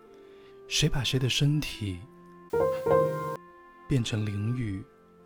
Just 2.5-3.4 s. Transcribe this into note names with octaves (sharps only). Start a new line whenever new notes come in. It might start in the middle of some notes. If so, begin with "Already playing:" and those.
A#4
C5
A#4
C5